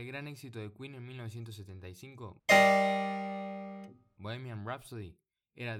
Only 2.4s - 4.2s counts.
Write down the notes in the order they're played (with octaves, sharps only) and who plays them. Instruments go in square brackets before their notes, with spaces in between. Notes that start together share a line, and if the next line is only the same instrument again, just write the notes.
[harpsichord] G3 A#4 D5 D#5 C6